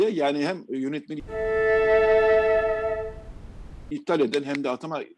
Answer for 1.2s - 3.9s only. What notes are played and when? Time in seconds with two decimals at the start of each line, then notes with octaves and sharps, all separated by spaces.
1.33 A4 E5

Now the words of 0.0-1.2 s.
yani hem yönetmeni